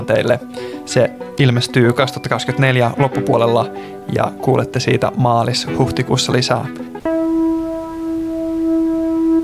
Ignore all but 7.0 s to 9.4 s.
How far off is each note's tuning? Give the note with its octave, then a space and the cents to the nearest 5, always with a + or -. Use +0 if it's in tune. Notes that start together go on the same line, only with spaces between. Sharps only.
E4 -20